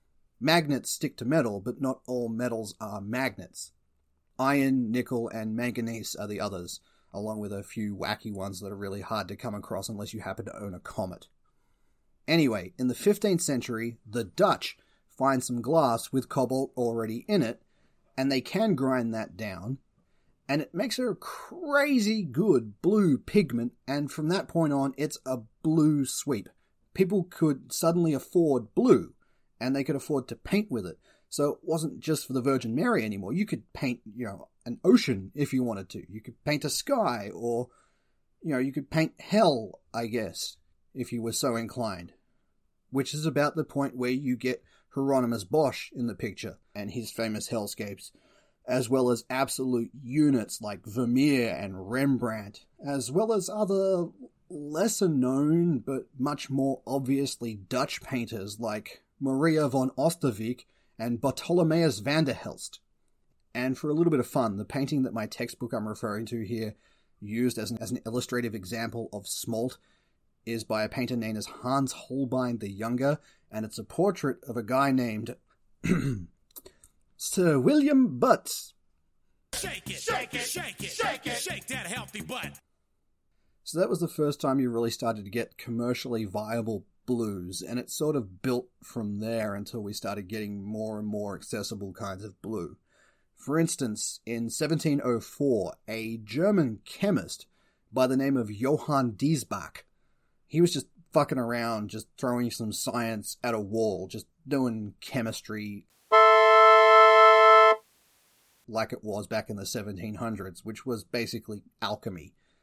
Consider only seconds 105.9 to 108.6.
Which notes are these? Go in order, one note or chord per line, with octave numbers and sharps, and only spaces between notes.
A4 E5 C6